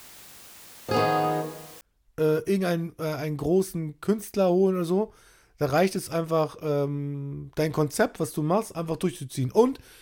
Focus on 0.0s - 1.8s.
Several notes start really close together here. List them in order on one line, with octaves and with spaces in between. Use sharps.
F3 G#4 B3 D#3 D#4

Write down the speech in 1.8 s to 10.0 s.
äh, irgendeinen äh, einen großen Künstler holen oder so. Da reicht es einfach, ähm, dein Konzept, was du machst, einfach durchzuziehen. Und